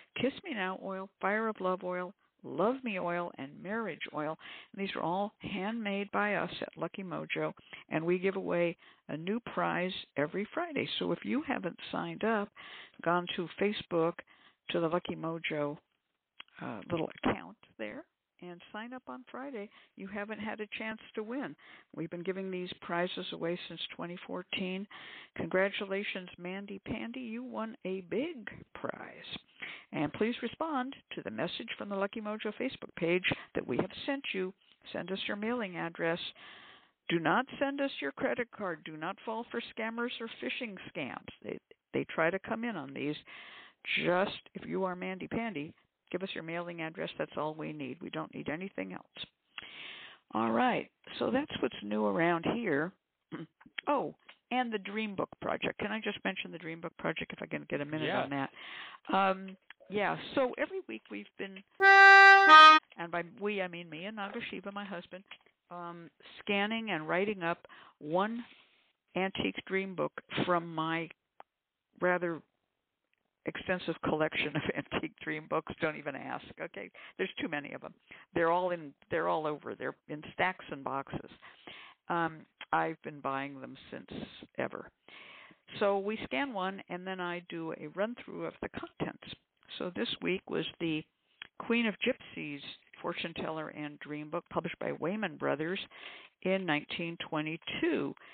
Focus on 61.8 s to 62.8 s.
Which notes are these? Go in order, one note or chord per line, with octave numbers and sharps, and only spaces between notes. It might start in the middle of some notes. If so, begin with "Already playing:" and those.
G4
D#4